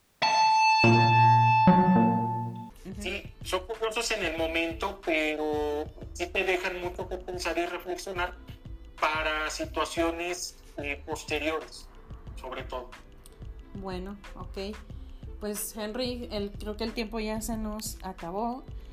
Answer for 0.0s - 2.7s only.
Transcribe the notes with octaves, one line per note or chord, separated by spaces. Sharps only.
A5
A#2
F#3
A#2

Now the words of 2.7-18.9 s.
Sí, son curiosos en el momento, pero sí te dejan mucho que pensar y reflexionar para situaciones eh, posteriores, sobre todo. Bueno, ok. Pues Henry, el, creo que el tiempo ya se nos acabó.